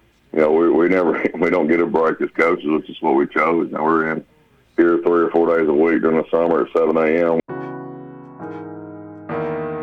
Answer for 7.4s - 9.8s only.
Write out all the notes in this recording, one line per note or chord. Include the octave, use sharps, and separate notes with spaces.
C#2 C#3 E3 B3 F#4
G#2 E3 G#3 D#4 A#4
E2 D#3 A#3 E4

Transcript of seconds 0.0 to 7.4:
you know we we never we don't get a break as coaches, which is what we chose. Now we're in here three or four days a week during the summer at 7 a.m.